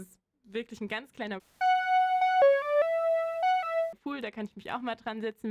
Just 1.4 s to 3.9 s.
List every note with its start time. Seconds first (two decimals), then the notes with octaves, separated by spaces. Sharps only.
1.61 F#5
2.21 F#5
2.42 C#5
2.62 D5
2.82 E5
3.43 F#5
3.63 E5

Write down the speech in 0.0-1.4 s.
es ist wirklich ein ganz kleiner